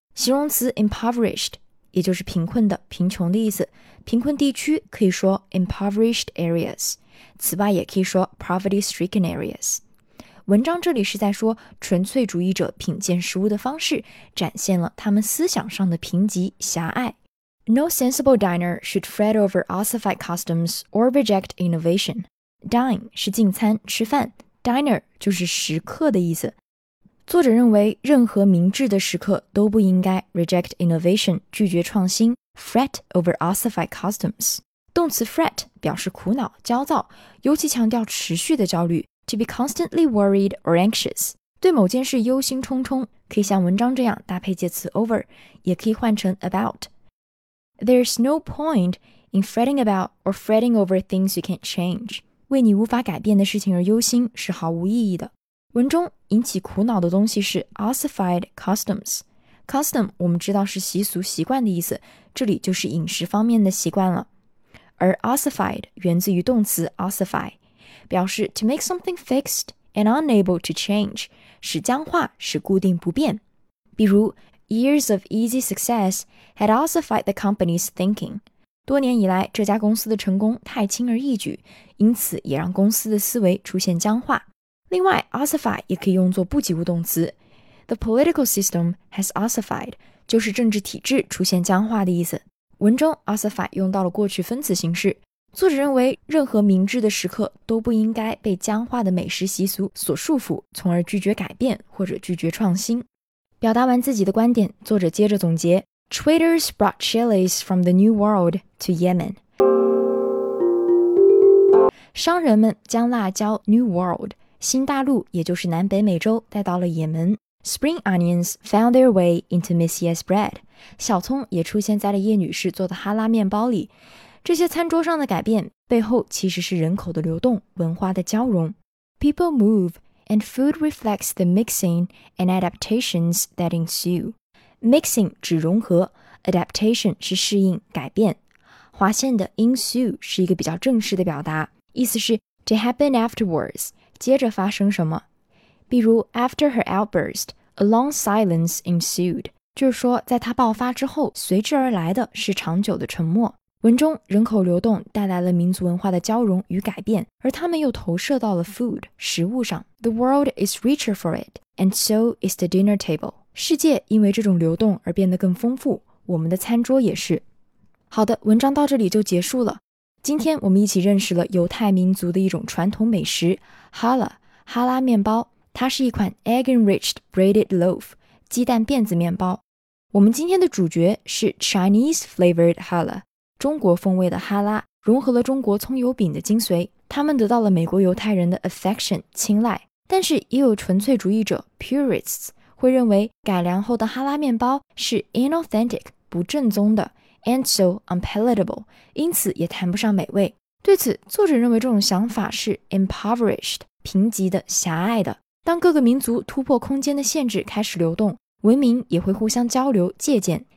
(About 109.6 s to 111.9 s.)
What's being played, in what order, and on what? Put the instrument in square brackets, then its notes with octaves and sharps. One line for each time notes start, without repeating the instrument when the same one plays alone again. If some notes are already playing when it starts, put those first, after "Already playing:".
Already playing: [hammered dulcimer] A#2 G3 C4 [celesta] G4
[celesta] F4
F4
G4
A4
G4
G4
[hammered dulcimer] C3 F3 A3 C4 [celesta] A4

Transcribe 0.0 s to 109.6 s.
形容词 impoverished 也就是贫困的、贫穷的意思。贫困地区可以说 impoverished areas。此外，也可以说 poverty-stricken areas。文章这里是在说纯粹主义者品鉴食物的方式，展现了他们思想上的贫瘠狭隘。No sensible diner should fret over ossified customs or reject innovation. Dine 是进餐吃饭，diner 就是食客的意思。作者认为，任何明智的食客都不应该 reject innovation 拒绝创新，fret over ossified customs。动词 fret 表示苦恼、焦躁，尤其强调持续的焦虑，to be constantly worried or anxious，对某件事忧心忡忡，可以像文章这样搭配介词 over，也可以换成 about。There's no point in fretting about or fretting over things you can't change。为你无法改变的事情而忧心是毫无意义的。文中引起苦恼的东西是 ossified customs。custom 我们知道是习俗、习惯的意思，这里就是饮食方面的习惯了。而 ossified 源自于动词 ossify，表示 to make something fixed and unable to change，使僵化，使固定不变。比如 years of easy success had ossified the company's thinking。多年以来，这家公司的成功太轻而易举，因此也让公司的思维出现僵化。另外，ossify 也可以用作不及物动词。The political system has ossified，就是政治体制出现僵化的意思。文中 ossify 用到了过去分词形式。作者认为，任何明智的时刻都不应该被僵化的美食习俗所束缚，从而拒绝改变或者拒绝创新。表达完自己的观点，作者接着总结：Traders brought chilies from the New World to Yemen。